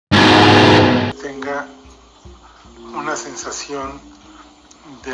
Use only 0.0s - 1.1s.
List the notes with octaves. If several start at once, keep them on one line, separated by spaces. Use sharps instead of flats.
G#2 B2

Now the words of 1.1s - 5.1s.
tenga una sensación de